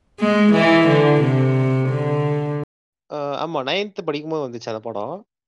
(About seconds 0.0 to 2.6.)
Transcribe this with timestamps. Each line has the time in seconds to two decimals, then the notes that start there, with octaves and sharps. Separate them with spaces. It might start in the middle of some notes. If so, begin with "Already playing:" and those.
0.20 G#3
0.53 E3
0.88 D3
1.21 C3
1.89 D3